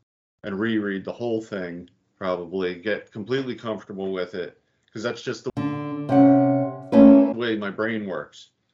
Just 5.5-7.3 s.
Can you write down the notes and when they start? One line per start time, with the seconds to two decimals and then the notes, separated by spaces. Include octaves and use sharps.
5.57 D3
6.09 C3 C#4 F#5
6.92 A3 A#3 C#4 E4 B4